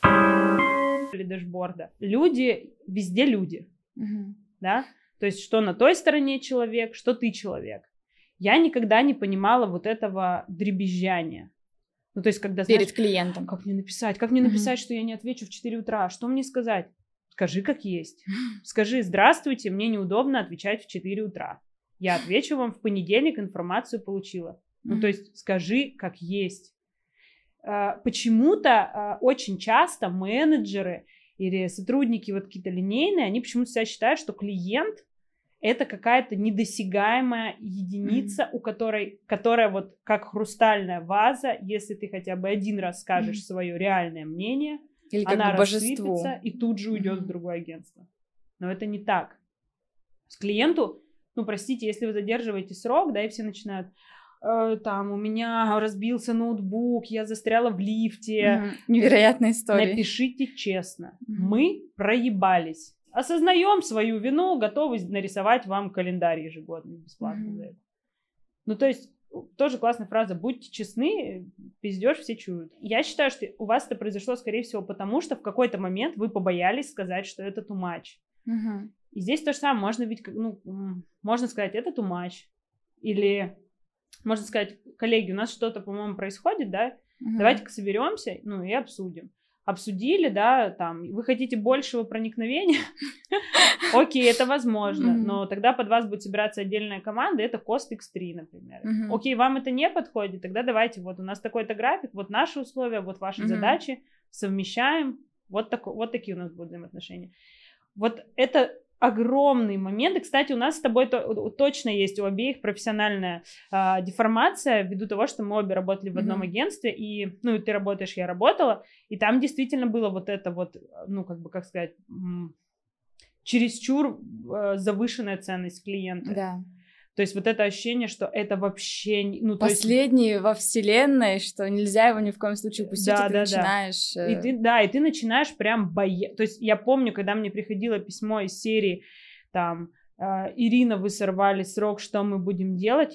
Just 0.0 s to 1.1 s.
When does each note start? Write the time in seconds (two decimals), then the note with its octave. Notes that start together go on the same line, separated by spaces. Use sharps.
0.04 G3 G#3 C#4 E4 C5
0.58 C#4 C6